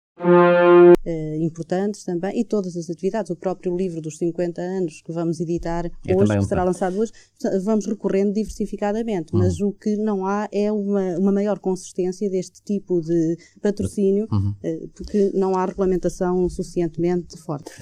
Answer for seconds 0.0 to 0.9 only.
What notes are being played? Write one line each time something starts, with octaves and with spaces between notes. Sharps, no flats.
F3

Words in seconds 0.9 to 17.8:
eh, importantes também e todas as atividades. O próprio livro dos 50 anos que vamos editar é hoje, que será lançado hoje, vamos recorrendo diversificadamente, uhum. mas o que não há é uma, uma maior consistência deste tipo de patrocínio, uhum. eh, porque não há regulamentação suficientemente forte.